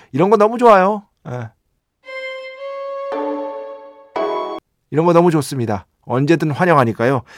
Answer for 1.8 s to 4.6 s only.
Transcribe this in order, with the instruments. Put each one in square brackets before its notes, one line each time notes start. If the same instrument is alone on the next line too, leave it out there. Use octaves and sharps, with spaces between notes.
[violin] C5 C6
C#5
[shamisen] D4 A4
[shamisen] F#3 G#3 E4 [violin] C#6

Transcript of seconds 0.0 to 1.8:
이런 거 너무 좋아요. 예.